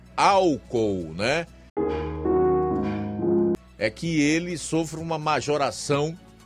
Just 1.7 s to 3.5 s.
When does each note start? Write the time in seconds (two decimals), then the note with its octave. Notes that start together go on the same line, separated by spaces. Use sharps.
1.77 D#2 G#4
2.24 D#3 F#3 F#4
2.71 G#2
3.19 F3 G#3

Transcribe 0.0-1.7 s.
álcool, né,